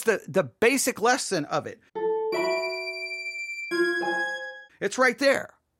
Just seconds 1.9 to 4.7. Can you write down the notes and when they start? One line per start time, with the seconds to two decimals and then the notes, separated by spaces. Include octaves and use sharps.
1.95 A4
2.32 F#4 E5 B5 D7
3.71 F4 G#6
4.01 C5 G#5